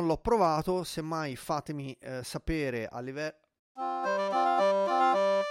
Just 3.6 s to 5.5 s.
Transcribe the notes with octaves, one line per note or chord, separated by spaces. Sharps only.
C4 F4
G3 C5
D5
C4 F4 D5
F5
G3 D5
C4 F4 D5
F5
G3 D5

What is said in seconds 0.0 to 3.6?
l'ho provato, semmai fatemi eh, sapere a, live-